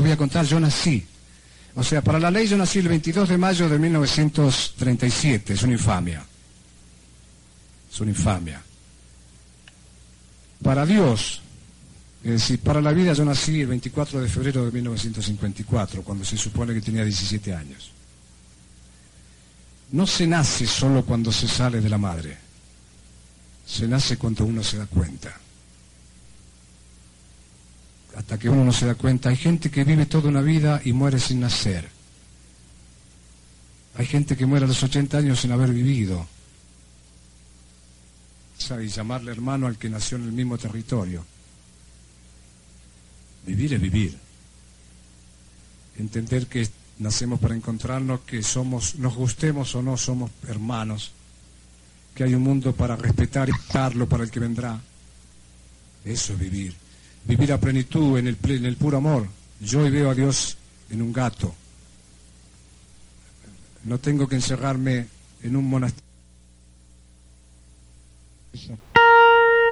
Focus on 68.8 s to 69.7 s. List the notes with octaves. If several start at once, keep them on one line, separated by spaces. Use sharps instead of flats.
A#4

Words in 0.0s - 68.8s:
voy a contar, yo nací. O sea, para la ley yo nací el 22 de mayo de 1937, es una infamia. Es una infamia. Para Dios, Es decir, para la vida yo nací el 24 de febrero de 1954, cuando se supone que tenía 17 años. No se nace solo cuando se sale de la madre, se nace cuando uno se da cuenta. Hasta que uno no se da cuenta, hay gente que vive toda una vida y muere sin nacer. Hay gente que muere a los 80 años sin haber vivido. Y llamarle hermano al que nació en el mismo territorio. Vivir es vivir. Entender que nacemos para encontrarnos, que somos, nos gustemos o no, somos hermanos, que hay un mundo para respetar y darlo para el que vendrá. Eso es vivir. Vivir a plenitud en el, en el puro amor. Yo hoy veo a Dios en un gato. No tengo que encerrarme en un monasterio. Esas